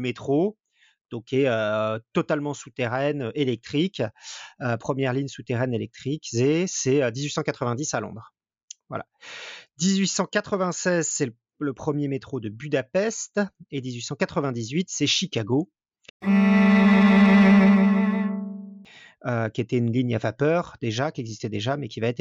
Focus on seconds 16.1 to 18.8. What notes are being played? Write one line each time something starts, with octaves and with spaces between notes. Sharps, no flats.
G3 A3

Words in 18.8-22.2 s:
euh, qui était une ligne à vapeur déjà, qui existait déjà, mais qui va être